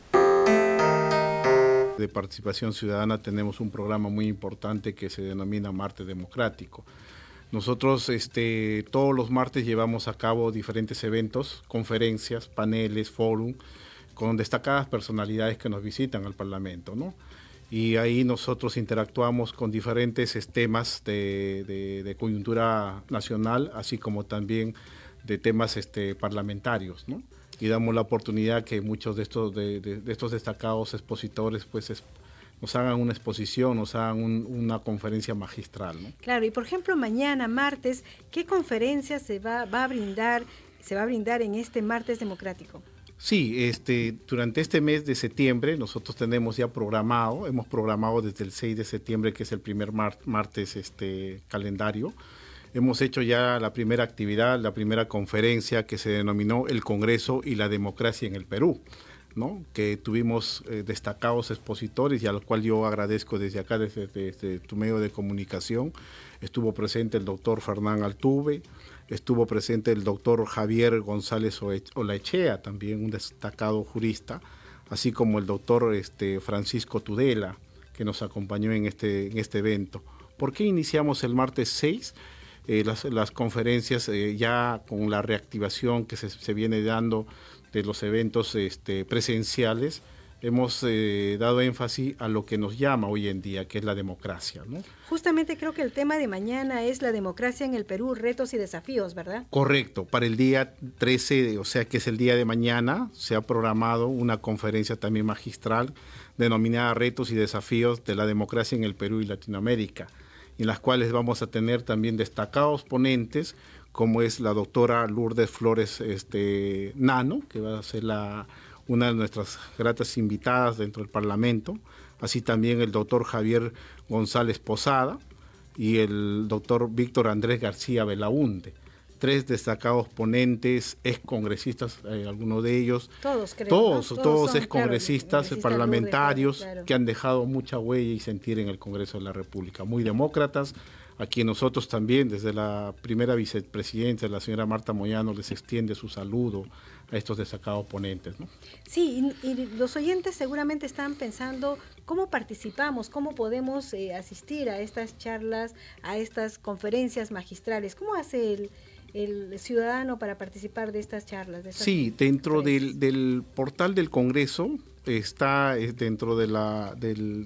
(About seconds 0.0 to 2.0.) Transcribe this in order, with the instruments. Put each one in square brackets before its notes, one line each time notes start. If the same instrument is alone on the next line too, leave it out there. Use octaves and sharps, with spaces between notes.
[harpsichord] F2 [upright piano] G4
[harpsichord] A3
D#3
D#4
C3